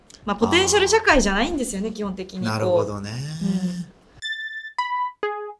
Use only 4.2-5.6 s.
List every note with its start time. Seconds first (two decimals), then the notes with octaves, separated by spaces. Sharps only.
4.22 A6
4.78 B5
5.23 G#4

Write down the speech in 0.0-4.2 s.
まあ、ポテンシャル社会じゃないんですよね、基本的に。なるほどね。うん